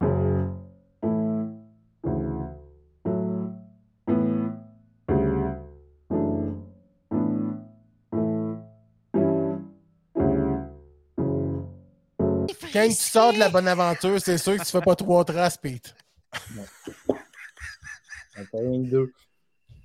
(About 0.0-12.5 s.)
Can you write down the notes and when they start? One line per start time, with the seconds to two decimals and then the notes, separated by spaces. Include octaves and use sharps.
0.01 F#1 F#2 C#3
1.03 A2 E3 A3 E4
2.04 D2 C#3 E3
3.05 A2 F#3 A3
4.07 A2 E3 B3
5.08 D2 C#3 G3
6.10 F#1 F#2 E3 A3 D4
7.11 A2 E3 B3 D4
8.12 A2 E3 A3
9.14 G2 E3 G3 C#4 E4
10.15 D2 C#3 G3 C#4 E4
11.18 F#1 F#2 C#3 E3
12.19 F#1 F#2 C#3 F#3 A3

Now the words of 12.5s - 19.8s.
Quand tu sors de la bonne aventure, c'est sûr que tu fais pas trois traces, Pete. Ça fait rien que deux.